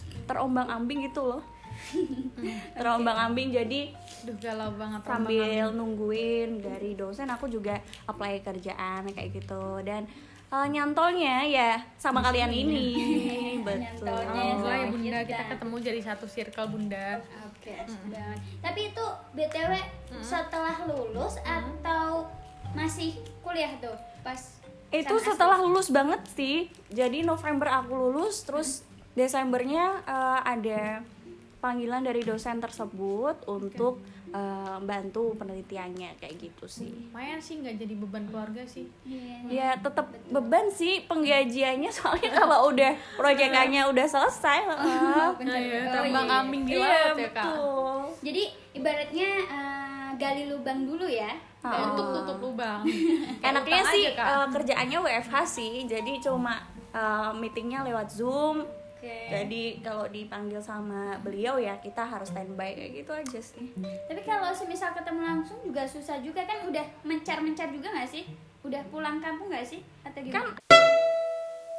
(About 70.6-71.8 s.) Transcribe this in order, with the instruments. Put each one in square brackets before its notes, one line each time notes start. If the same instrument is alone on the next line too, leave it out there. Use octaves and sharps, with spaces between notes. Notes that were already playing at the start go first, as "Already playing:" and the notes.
[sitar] E5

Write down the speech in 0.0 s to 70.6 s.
terombang ambing gitu loh. Terombang ambing jadi Duh galau banget. sambil nungguin dari dosen aku juga apply kerjaan kayak gitu. Dan eh, nyantolnya ya sama kalian ini betul. Nyantolnya Alhamdulillah ya bunda. Kita. kita ketemu jadi satu circle bunda. Oke, asik banget. Tapi itu BTW setelah lulus atau masih kuliah tuh pas itu setelah lulus banget sih. Jadi November aku lulus terus Desembernya eh, ada panggilan dari dosen tersebut untuk eh, bantu penelitiannya kayak gitu sih Lumayan sih nggak jadi beban keluarga sih. Iya. ya tetap beban sih penggajiannya soalnya kalau udah proyekannya udah selesai heeh. Oh, terbang iya. kambing di Iya, laut ya kak. betul. Jadi ibaratnya eh, gali lubang dulu ya. Ah. Untuk tutup lubang. Enaknya sih aja, eh, kerjaannya WFH sih, jadi cuma eh, meetingnya lewat Zoom. Oke. Jadi kalau dipanggil sama beliau ya kita harus standby kayak gitu aja sih. Tapi kalau semisal ketemu langsung juga susah juga kan udah mencar-mencar juga nggak sih? Udah pulang kampung nggak sih? Atau Kan gimana? tuh?